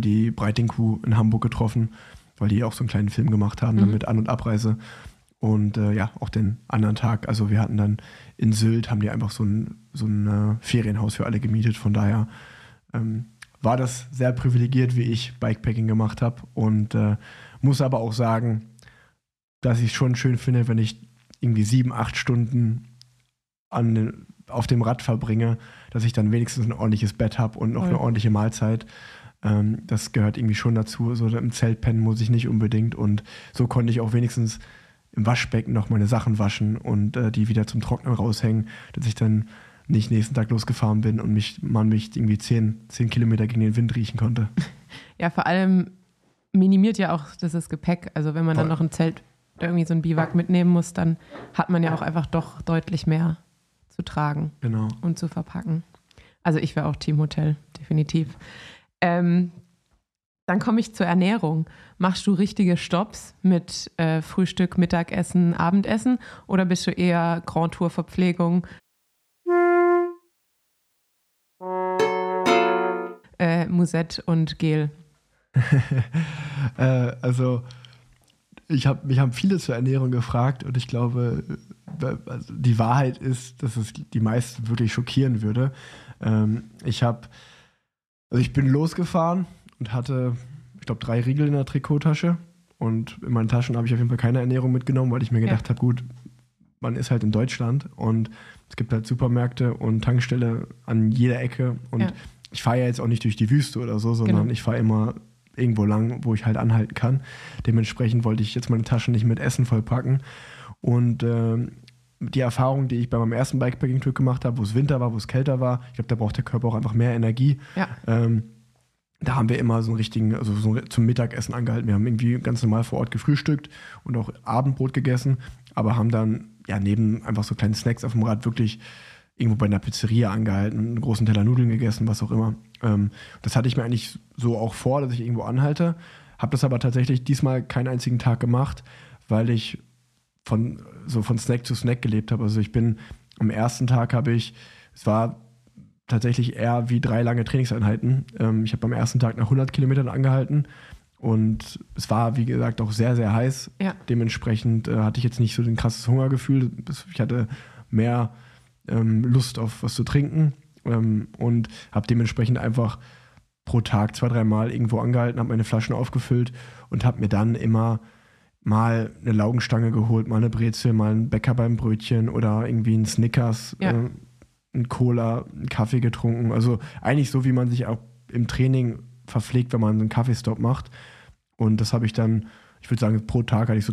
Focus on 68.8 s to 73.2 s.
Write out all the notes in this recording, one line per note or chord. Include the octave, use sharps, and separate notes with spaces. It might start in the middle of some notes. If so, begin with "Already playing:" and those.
F4
F#3
A4
B3 F4 A4